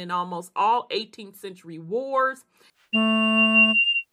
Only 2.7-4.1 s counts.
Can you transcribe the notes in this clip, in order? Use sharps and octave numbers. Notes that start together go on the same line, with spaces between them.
A3 F7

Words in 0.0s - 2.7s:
in almost all 18th century wars